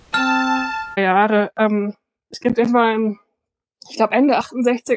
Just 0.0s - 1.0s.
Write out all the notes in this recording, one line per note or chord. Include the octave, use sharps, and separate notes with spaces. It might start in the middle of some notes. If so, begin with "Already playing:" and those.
C4 A5 F6